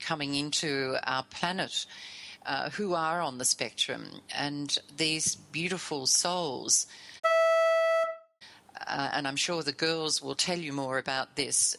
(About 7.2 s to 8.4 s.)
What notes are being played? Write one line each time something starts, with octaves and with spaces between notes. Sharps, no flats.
E5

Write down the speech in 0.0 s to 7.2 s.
coming into our planet uh, who are on the spectrum, and these beautiful souls.